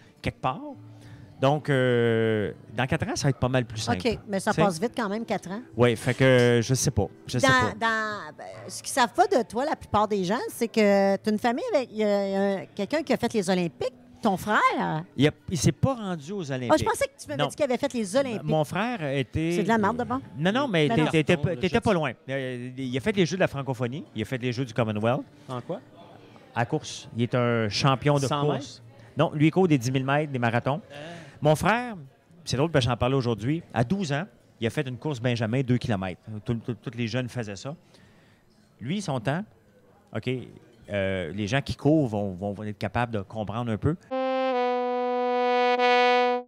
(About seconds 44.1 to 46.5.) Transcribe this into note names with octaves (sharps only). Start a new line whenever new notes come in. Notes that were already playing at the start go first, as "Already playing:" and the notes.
Already playing: C4
B3
B3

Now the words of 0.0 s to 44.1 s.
quelque part. Donc, euh, dans 4 ans, ça va être pas mal plus simple. OK, mais ça sais? passe vite quand même, 4 ans. Oui, fait que je sais pas. Je sais Dans, pas. dans- ben, ce qu'ils savent pas de toi, la plupart des gens, c'est que tu as une famille avec quelqu'un qui a fait les Olympiques, ton frère? Il, a- il s'est pas rendu aux Olympiques. Ah, je pensais que tu m'avais Non. dit qu'il avait fait les Olympiques. Mon frère était. C'est de la merde, d'abord? Non, non, mais Ben non. t'étais pas- le t'étais jet pas ski. loin. Euh, Il a fait les Jeux de la francophonie, il a fait les Jeux du Commonwealth En quoi? à course. Il est un champion de 100 course. Non, lui, il court des 10 000 mètres, des marathons. Mon frère, c'est drôle parce que j'en parlais aujourd'hui, à 12 ans, il a fait une course Benjamin 2 km. Tous les jeunes faisaient ça. Lui, son temps, OK, euh, les gens qui courent vont, vont être capables de comprendre un peu.